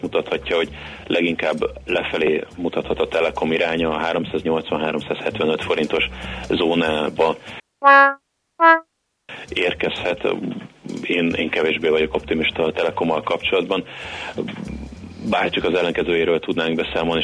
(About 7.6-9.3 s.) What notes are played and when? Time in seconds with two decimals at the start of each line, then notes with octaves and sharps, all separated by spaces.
7.84 C#4
8.61 E4